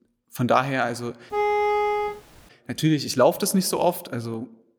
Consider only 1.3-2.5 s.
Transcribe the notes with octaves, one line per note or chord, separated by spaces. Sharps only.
G#4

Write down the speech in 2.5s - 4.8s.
natürlich, ich laufe das nicht so oft, also